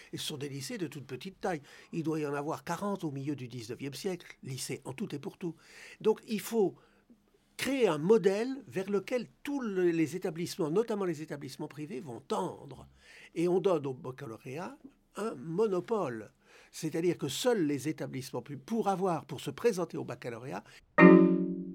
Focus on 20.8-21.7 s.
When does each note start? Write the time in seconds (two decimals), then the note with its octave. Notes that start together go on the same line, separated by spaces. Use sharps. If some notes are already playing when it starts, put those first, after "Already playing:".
20.98 F3 F#3 C#4 E4 F#4 G#4